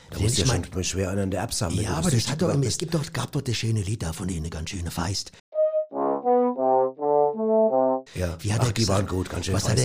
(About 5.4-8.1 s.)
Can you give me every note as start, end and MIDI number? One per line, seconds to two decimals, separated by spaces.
5.54 5.80 75
5.93 6.16 37
6.25 6.49 59
6.57 6.84 48
6.99 7.28 50
7.36 7.68 57
7.70 7.93 48